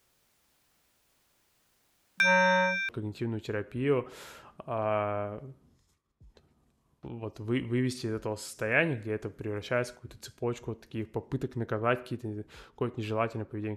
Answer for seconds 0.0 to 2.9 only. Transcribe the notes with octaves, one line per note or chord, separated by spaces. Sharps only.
F#3 G6 D7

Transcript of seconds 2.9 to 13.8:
когнитивную терапию а, вот вы, вывести из этого состояния, где это превращается в какую-то цепочку вот таких попыток наказать какие-то, какое-то нежелательное поведение